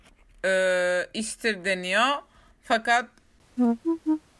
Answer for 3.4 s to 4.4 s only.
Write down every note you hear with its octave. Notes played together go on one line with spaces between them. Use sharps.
B3
A#3
E4
D#4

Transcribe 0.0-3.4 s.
e, iştir deniyor. Fakat